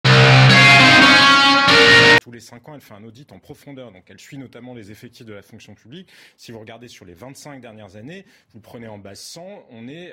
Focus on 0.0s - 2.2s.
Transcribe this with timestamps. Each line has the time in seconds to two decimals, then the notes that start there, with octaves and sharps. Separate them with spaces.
0.06 C2
0.50 C#5 F5
0.80 C4 D#4
1.02 C#4
1.68 D4 A#4